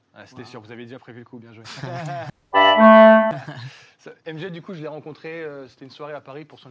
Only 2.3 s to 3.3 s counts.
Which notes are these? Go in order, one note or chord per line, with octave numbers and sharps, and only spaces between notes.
G2 G4 D5 E5 A5 B5
A3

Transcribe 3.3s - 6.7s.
Ça- MJ, du coup, je l'ai rencontré, euh, c'était une soirée à Paris pour son